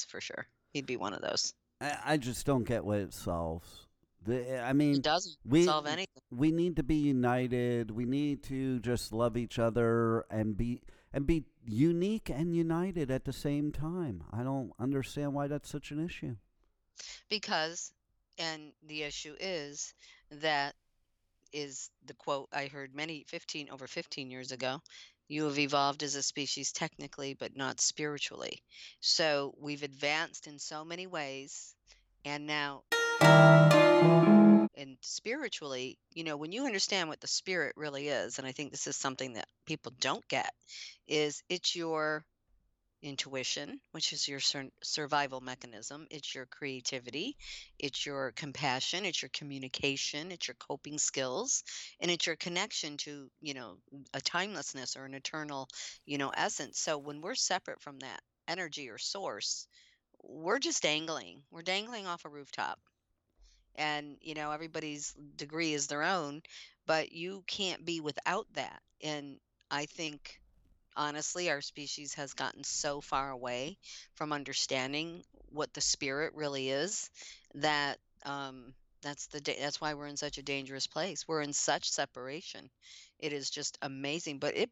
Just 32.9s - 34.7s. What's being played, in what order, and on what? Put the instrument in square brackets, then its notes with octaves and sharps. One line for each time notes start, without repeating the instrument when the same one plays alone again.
[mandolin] A#4
[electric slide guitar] D#3 G3 D5 [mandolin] E4 A#4
[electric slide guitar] D#4 D5 [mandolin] F4
[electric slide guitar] E3 B4
G#3 E4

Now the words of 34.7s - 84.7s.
and spiritually you know when you understand what the spirit really is and i think this is something that people don't get is it's your intuition which is your sur- survival mechanism. It's your creativity. It's your compassion. It's your communication. It's your coping skills. And it's your connection to you know a timelessness or an eternal you know essence. So when we're separate from that energy or source we're just dangling. We're dangling off a rooftop and you know everybody's degree is their own but you can't be without that and i think honestly our species has gotten so far away from understanding what the spirit really is that um, that's the that's why we're in such a dangerous place. We're in such separation. It is just amazing but it